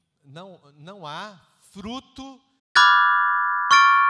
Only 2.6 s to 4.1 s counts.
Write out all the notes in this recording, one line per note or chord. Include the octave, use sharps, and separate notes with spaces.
B5 D6 F6 F#6 G#6 A6
C#6 F6 A6 D7